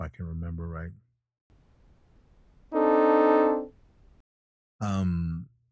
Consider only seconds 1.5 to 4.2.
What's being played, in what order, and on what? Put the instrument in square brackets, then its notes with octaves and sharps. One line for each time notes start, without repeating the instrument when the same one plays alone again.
[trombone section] C4 D4 D#4 A4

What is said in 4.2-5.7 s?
Um,